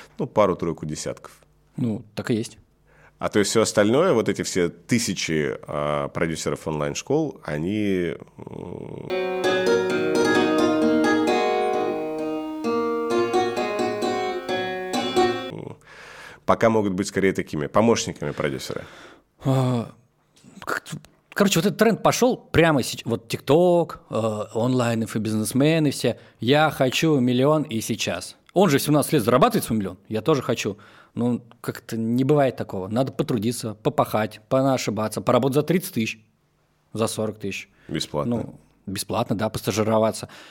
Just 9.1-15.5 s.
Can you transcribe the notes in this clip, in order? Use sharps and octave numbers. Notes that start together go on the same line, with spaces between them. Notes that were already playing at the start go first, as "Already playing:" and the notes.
Already playing: F#3 C4
F#3 G#4
A#4
D#3
A#4
G#4
D#4 F#4
F4
A#3
G#4
G#3 F#4
D#3
D#4
A#3
C#4 F4
F#4
G#3 F#4
F#4
C4 F#4
F#3
C4 F#4
F#4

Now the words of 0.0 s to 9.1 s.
ну, пару-тройку десятков. Ну, так и есть. А то есть все остальное, вот эти все тысячи э, продюсеров онлайн-школ, они э,